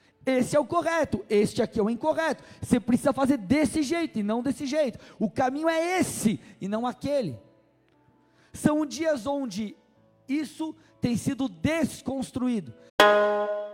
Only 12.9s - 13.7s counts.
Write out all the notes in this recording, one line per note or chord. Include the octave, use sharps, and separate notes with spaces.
G#3